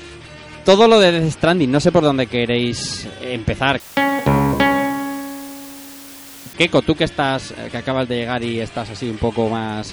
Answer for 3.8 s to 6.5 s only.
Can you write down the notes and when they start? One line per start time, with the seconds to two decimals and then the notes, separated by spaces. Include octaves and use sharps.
3.97 C#4
4.26 C#2
4.60 C#4